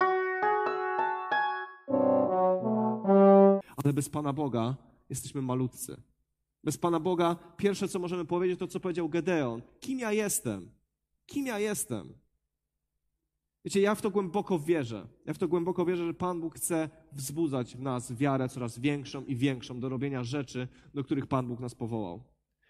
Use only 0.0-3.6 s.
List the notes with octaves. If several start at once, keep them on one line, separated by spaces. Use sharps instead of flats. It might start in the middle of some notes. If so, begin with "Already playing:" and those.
F#4
G#4
E6
A5
G#5
G2 B2 C4 D4 C#5
F#3
B2 A3
G3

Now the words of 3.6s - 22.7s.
Ale bez Pana Boga jesteśmy malutcy. Bez Pana Boga pierwsze, co możemy powiedzieć, to co powiedział Gedeon. Kim ja jestem? Kim ja jestem? Wiecie, ja w to głęboko wierzę. Ja w to głęboko wierzę, że Pan Bóg chce wzbudzać w nas wiarę coraz większą i większą do robienia rzeczy, do których Pan Bóg nas powołał.